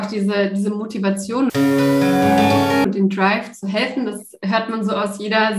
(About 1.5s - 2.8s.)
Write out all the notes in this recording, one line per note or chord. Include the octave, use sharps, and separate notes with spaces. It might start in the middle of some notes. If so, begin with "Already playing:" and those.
C#3
B4
F#3
G#2
A3
C#4
A#4